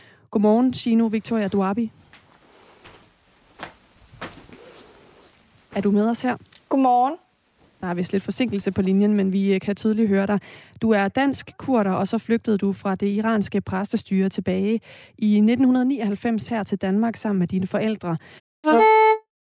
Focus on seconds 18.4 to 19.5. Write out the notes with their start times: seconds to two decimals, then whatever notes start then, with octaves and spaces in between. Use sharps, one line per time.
18.66 D#4
18.72 A#3
18.78 A4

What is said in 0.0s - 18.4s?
Godmorgen, Shino Victoria Duabi. Er du med os her? Godmorgen. Der er vist lidt forsinkelse på linjen, men vi øh, kan tydeligt høre dig. Du er dansk kurder, og så flygtede du fra det iranske præstestyre tilbage i 1999 her til Danmark sammen med dine forældre,